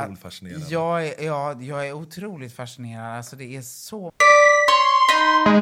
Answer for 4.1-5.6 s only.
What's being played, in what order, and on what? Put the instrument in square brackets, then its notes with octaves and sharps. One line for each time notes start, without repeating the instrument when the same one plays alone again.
[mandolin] D5 [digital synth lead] B6
[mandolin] C#5 [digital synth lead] C6
[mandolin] D#4 B5
[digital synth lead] G#3